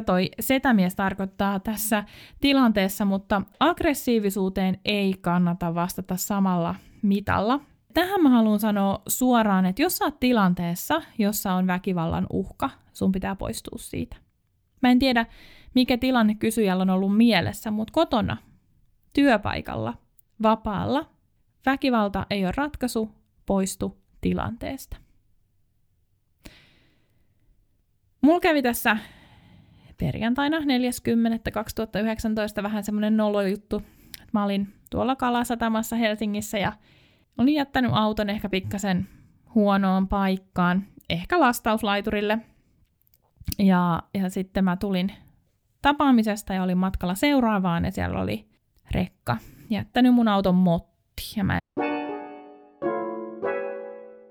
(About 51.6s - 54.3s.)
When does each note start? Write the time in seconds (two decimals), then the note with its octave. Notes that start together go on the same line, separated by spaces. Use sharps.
51.77 D4 F#4 A#4 F#5 G#5 A5
52.09 G#4
52.82 A3 E4 F4 C#5
53.42 G4 B4 C#5 E5 G#5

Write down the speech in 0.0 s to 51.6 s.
toi setämies tarkoittaa tässä tilanteessa, mutta aggressiivisuuteen ei kannata vastata samalla mitalla. Tähän mä haluan sanoa suoraan, että jos sä oot tilanteessa, jossa on väkivallan uhka, sun pitää poistua siitä. Mä en tiedä, mikä tilanne kysyjällä on ollut mielessä, mutta kotona, työpaikalla, vapaalla, väkivalta ei ole ratkaisu, poistu tilanteesta. Mulla kävi tässä perjantaina 40.2019 vähän semmoinen juttu. Mä olin tuolla Kalasatamassa Helsingissä ja olin jättänyt auton ehkä pikkasen huonoon paikkaan, ehkä lastauslaiturille. Ja, ja sitten mä tulin tapaamisesta ja olin matkalla seuraavaan ja siellä oli rekka jättänyt mun auton motti ja mä